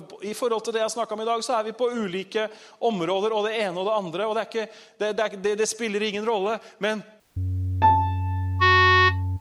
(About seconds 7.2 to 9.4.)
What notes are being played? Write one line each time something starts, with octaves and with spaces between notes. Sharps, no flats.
F#2
A5
F#4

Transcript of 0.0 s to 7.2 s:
Og I forhold til det jeg snakka om i dag, så er vi på ulike områder, og det ene og det andre. og Det, ikke, det, det, det spiller ingen rolle. Men